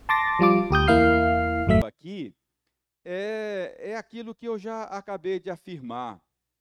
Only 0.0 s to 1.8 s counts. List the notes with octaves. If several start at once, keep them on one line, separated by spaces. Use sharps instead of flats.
A5 C6 D6 A6 A#6
F3 G3 F4 D6
D2 G4 D#6 G6
E2 A#3 E4 F5 F6 C7
G#1 F2 F#3 A3 E5 B6